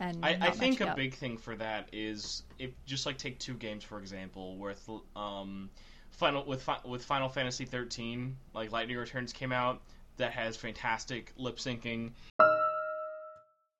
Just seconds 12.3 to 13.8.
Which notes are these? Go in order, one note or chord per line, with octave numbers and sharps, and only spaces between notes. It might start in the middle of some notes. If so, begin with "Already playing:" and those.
D#5 E6 F6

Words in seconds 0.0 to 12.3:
And I, I think a up. big thing for that is if just like take two games for example, with um, final with with Final Fantasy 13, like Lightning Returns came out that has fantastic lip syncing,